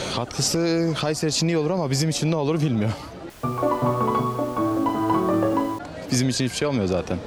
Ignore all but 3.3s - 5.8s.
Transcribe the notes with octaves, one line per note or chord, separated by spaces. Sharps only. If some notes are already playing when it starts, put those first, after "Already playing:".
B2 D6
D4 C#6
B5
B2 C#6
A3 C#6
B5
B2 C#6
D4
A2 C#6
C#4
B5
A2
B5
F#3 C#6
A2 D5
C#5
C#4 B5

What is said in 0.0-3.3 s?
Katkısı Kayseri için iyi olur ama bizim için ne olur bilmiyorum.